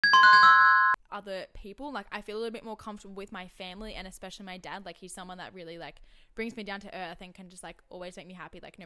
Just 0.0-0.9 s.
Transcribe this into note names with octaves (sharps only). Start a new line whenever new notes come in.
G#6
C6
F#6
G#6
E6